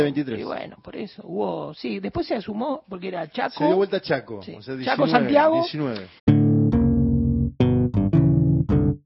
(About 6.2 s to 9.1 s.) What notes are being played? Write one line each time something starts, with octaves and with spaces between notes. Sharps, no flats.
A2 D3
F1 C#2 C#3 A#3
G1 B2
G#1 G2
D#1 C#3 E3
F#1 C2 A#2 D3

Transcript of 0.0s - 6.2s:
de 23. Y bueno, por eso hubo, sí, después se asumó, porque era Chaco, Se dio vuelta a Chaco. Sí. o sea, Chaco, 19, Santiago, 19.